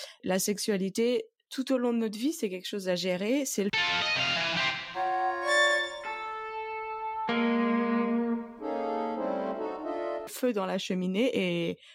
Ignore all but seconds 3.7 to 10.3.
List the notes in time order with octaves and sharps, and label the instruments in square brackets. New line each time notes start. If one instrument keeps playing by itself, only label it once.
[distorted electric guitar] F4 A4
D#5
C3 F5
E3
G4 C5
[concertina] F4 C#5 A#5 [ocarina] F#5
[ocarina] D5 [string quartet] C#6 A6
[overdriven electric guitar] A4
[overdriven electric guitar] G#3 [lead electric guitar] A#3
[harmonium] A#3 C#4 D#4 G#4 A4
G3 A3 C4 C#4 E4 C5
D#4 F#4 A4
D4 F4 A4 D#5 E5